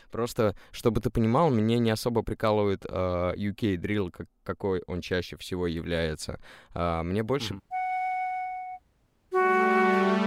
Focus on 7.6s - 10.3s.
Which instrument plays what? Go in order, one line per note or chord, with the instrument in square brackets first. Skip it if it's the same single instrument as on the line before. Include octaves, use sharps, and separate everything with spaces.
[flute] F#5
[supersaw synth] G3 A3 [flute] F#4